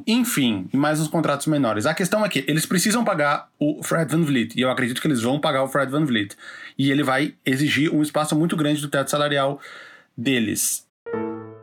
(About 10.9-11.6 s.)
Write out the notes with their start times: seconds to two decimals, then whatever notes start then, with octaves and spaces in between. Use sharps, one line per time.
11.06 A#4
11.13 A2 A4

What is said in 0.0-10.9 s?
Enfim, mais uns contratos menores. A questão é que eles precisam pagar o Fred Van Vliet, e eu acredito que eles vão pagar o Fred Van Vliet. E ele vai exigir um espaço muito grande do teto salarial deles.